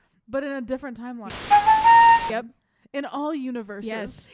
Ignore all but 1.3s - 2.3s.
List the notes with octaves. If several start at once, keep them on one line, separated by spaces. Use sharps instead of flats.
G#5
A5
A#5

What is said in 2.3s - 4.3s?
Yep. In all universes, Yes.